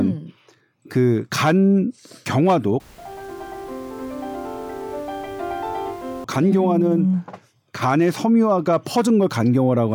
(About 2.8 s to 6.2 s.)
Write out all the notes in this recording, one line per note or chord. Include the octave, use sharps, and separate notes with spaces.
F5
G4 G5
G4 G5
F4 F5
G4 G5
G4 G5
C4 C5
A4
C4 C5
D4 D5
G4 G5
F4 F5
A4
A4
G4
A4
D4 D5
G4 G5
G4 G5
F4 F5
G4 G5
A4 A5
G4 G5
F4 F5
C4 C5